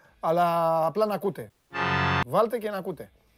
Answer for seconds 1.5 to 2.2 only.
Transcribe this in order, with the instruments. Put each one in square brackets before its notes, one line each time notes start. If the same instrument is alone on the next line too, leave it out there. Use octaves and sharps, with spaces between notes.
[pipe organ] F#2 C#3 F3 A5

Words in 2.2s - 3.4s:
Βάλτε και να ακούτε.